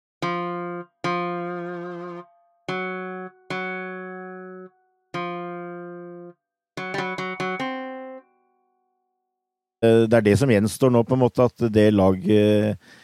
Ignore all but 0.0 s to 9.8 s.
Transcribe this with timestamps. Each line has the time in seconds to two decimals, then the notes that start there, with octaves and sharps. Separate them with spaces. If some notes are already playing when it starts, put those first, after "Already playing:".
0.22 F3
1.04 F3
2.68 F#3
3.50 F#3
5.14 F3
6.77 F#3
6.94 G3
6.98 F#3
7.18 F#3
7.40 F#3
7.60 C4